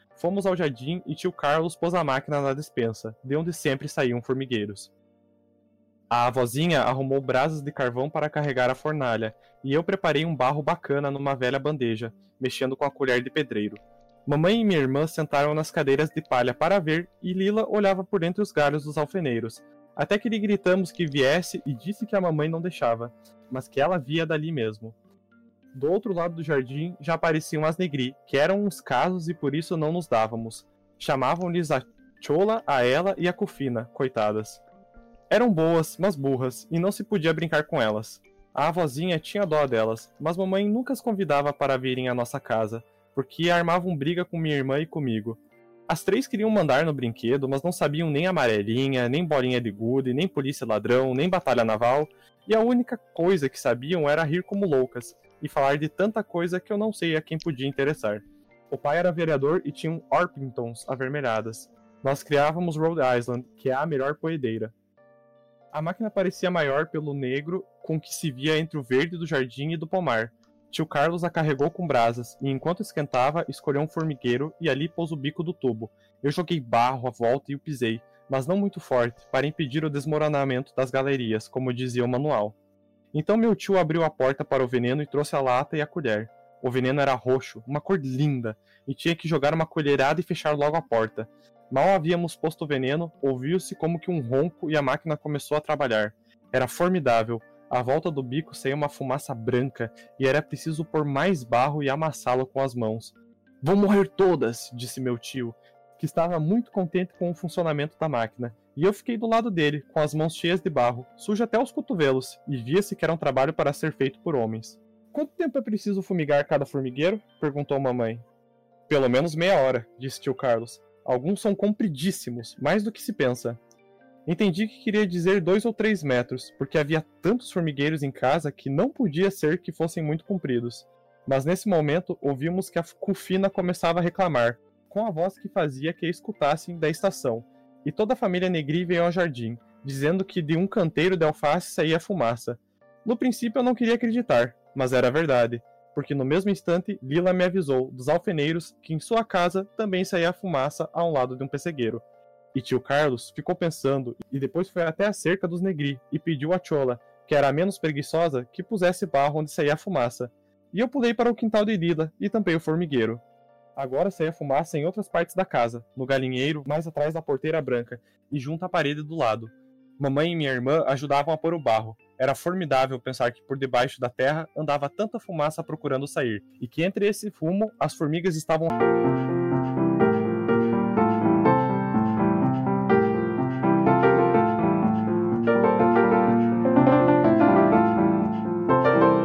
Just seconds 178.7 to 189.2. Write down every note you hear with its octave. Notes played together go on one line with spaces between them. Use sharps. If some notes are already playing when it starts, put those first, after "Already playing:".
Already playing: A#2 F4 A4
F3 G4 A#4
C3
F3
C3
E3 G3
A2 G4 A#4
F3
A#2 G4 A#4
G3
A2 F4 A4
E3 G3
C3 A4 C5
G3
A2
E3 G3
C3
G3
A2 G4 A#4
F3
C3
E3 G3
C3 F4 A4
G4 A#4
F3
F4 A4
A2 F4 A4
E3 G3
A2
F3
A#2
A#4 D5
G3
A4 C5
A#2 F4 A4
G4 A#4
G3
F4 A4
A#2
F3
C4
C3 D4
C4
D4
F3
D4
A2 C4 E4
D4 F4
E3 G3
E4 G4
A2 F4 A4
E3 G3
A2
F3
C3 A4 C5
A#4 D5
E3 G3
A4 C5